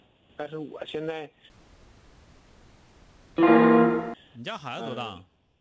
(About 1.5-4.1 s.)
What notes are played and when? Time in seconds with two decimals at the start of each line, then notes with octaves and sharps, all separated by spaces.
3.38 E3
3.43 F4
3.47 A#3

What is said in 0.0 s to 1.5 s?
但是我现在。